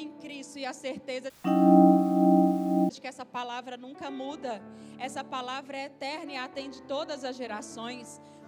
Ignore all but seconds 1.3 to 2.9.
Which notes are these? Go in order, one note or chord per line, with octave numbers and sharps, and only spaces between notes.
F#3 C#4 D#4 E4 D#5 G5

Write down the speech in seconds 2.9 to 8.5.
de que essa palavra nunca muda. Essa palavra é eterna e atende todas as gerações.